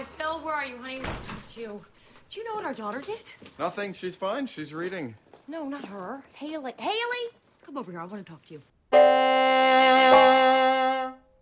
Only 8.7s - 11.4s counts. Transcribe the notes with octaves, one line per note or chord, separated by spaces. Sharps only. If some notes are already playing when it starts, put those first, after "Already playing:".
C4 A4 D5 F#5
C5 D#5 G#5 C#6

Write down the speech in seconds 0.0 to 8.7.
Phil, where are you, honey? Nice to talk to you. Do you know what our daughter did? Nothing. She's fine. She's reading. No, not her. Haley. Haley! Come over here. I want to talk to you.